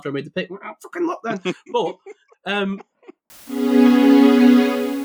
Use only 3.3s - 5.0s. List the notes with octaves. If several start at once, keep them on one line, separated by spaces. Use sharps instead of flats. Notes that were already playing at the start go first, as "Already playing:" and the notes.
B3 C#4 G#4